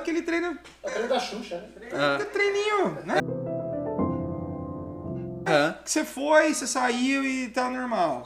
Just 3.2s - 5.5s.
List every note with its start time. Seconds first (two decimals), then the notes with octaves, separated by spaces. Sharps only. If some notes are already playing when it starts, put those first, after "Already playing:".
Already playing: E1 E2 C3 B4
3.28 C5
3.46 E4 E5
3.59 E4 E5
3.72 D4 D5
3.85 A4 A5
3.98 G1 F2 C3 E3 C5 C6
5.04 C2 C3 F3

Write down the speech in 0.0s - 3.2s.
é aquele treino. É o treino da Xuxa, né? É treininho, né?